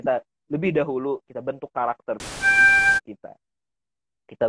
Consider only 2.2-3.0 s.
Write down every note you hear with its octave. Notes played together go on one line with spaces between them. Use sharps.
G5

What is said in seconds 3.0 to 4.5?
kita, kita